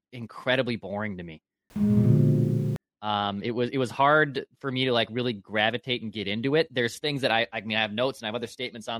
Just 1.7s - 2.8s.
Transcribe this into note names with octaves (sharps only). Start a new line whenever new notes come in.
G#3
A#2
B2
F3
D3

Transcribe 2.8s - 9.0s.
Um, it was it was hard for me to like really gravitate and get into it. There's things that I I mean I have notes and I have other statements on